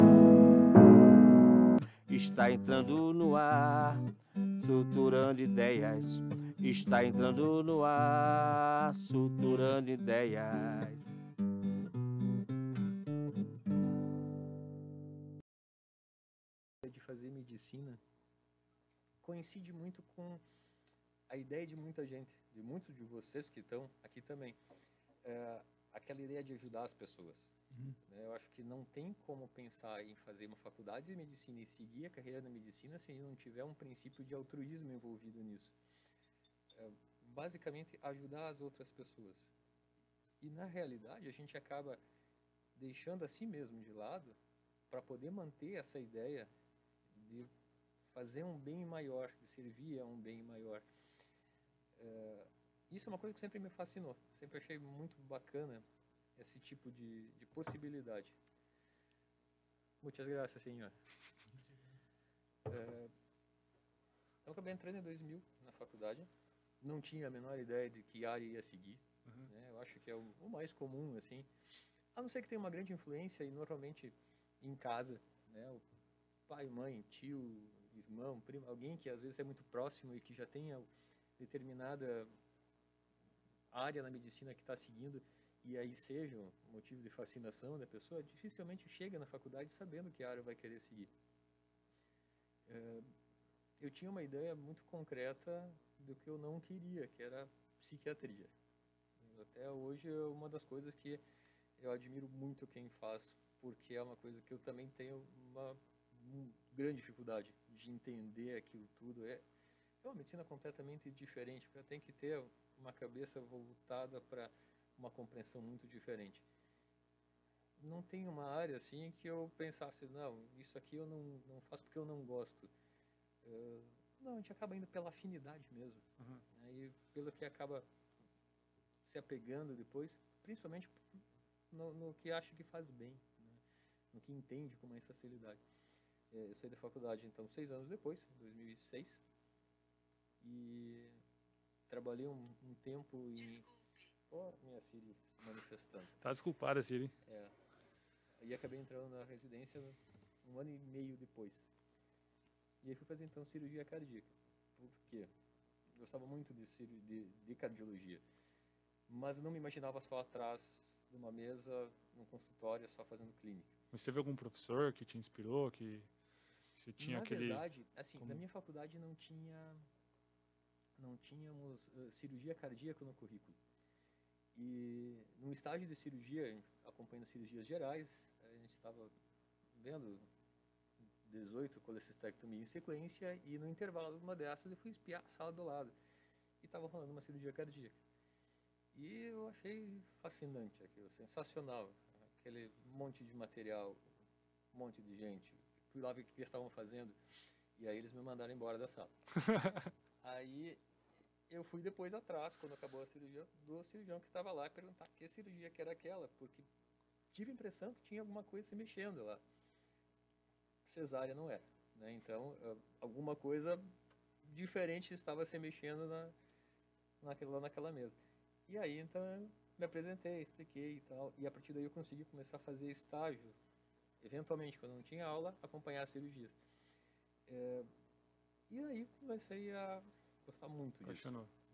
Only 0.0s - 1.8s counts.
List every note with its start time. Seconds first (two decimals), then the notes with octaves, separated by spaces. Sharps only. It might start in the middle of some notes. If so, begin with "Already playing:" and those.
Already playing: A2 E3 G#3 B3
0.75 B1 B2 G#3